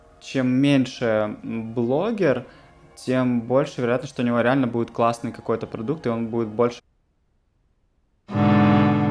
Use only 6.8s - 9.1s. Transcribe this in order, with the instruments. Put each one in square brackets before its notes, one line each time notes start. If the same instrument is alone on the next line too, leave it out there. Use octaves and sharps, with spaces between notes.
[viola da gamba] G#2 B2 D3